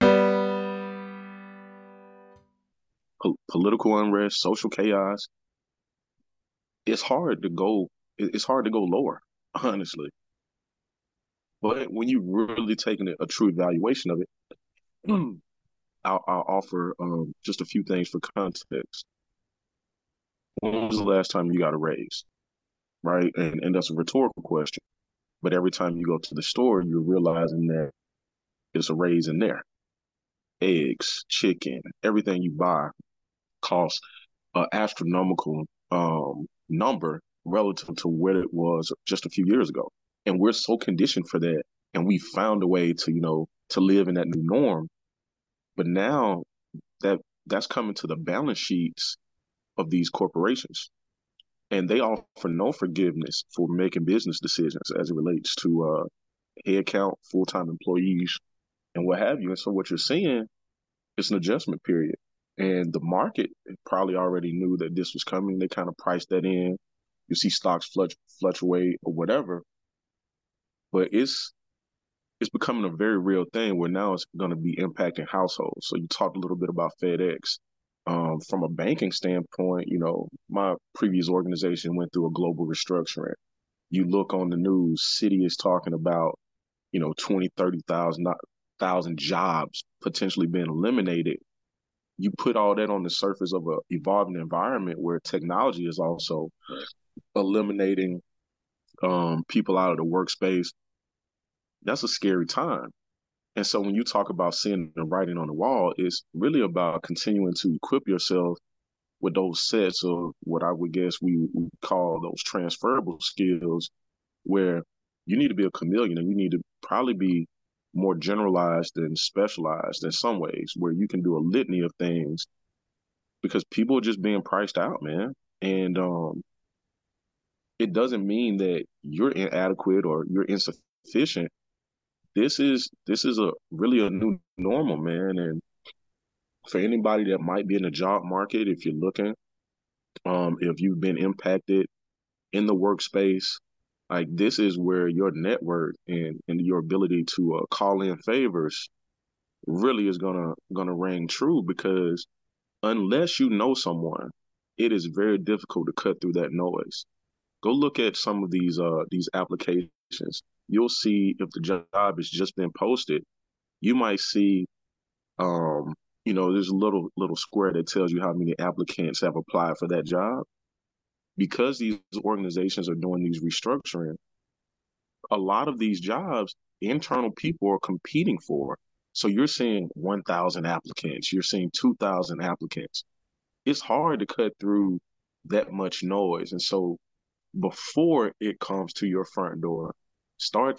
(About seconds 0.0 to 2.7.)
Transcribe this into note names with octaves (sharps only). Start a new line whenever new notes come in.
G3 B3